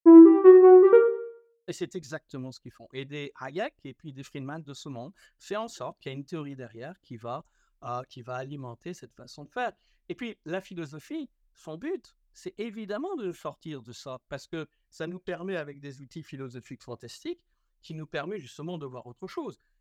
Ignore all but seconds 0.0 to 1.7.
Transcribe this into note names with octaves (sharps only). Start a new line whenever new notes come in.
E4
G4
F#4
F#4
G4
A#4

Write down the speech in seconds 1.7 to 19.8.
Et c'est exactement ce qu'ils font. Et des Hayek et puis des Friedman de ce monde fait en sorte qu'il y a une théorie derrière qui va, euh, qui va alimenter cette façon de faire. Et puis, la philosophie, son but, c'est évidemment de sortir de ça, parce que ça nous permet, avec des outils philosophiques fantastiques, qui nous permet justement de voir autre chose.